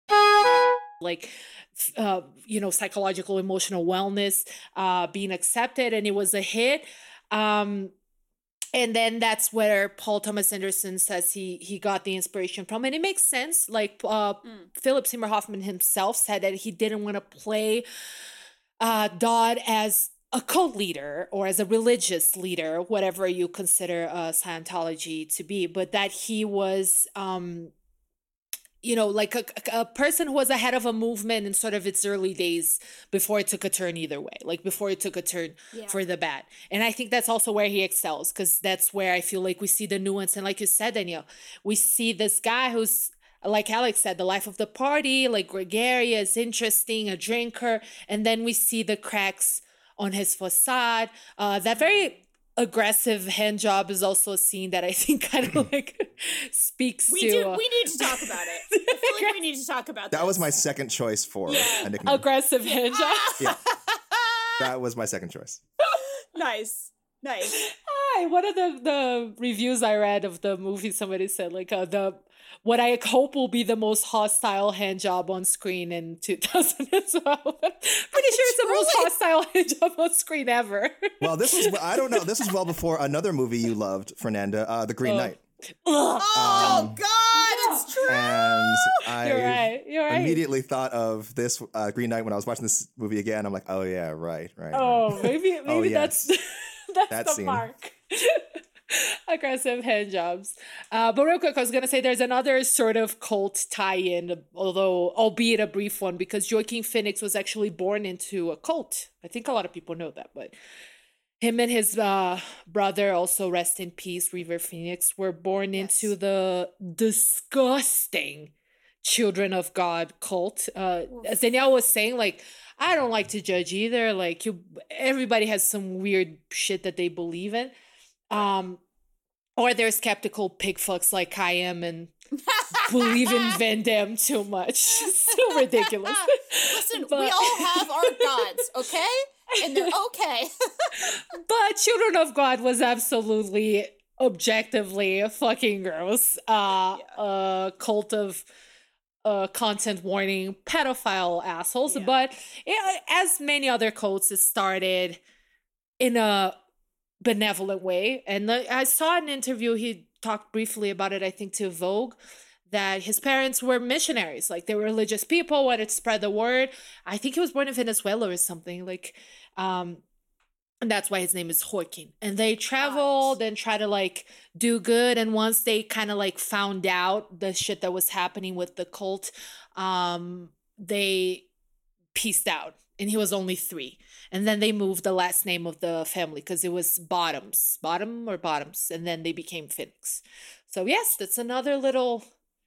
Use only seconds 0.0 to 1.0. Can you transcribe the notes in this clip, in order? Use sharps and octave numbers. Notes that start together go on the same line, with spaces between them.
G#4 G#5
B4